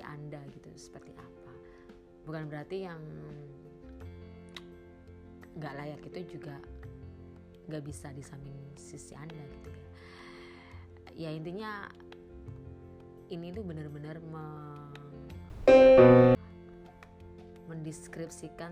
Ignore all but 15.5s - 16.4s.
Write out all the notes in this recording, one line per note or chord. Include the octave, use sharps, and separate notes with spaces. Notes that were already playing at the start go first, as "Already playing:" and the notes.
C4
B2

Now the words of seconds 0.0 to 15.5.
anda gitu seperti apa? Bukan berarti yang nggak layak itu juga nggak bisa di samping sisi anda gitu ya. Ya intinya ini tuh benar-benar